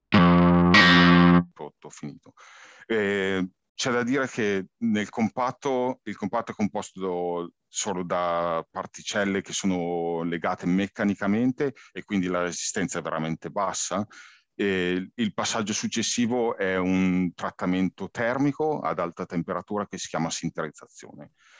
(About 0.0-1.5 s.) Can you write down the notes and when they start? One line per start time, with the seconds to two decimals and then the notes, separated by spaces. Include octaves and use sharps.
0.14 G#2
0.18 F2
0.74 G#2
0.81 F2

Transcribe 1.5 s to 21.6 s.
prodotto finito. Eh, c'è da dire che nel compatto, il compatto è composto solo da particelle che sono legate meccanicamente e quindi la resistenza è veramente bassa. E il passaggio successivo è un trattamento termico ad alta temperatura che si chiama sinterizzazione.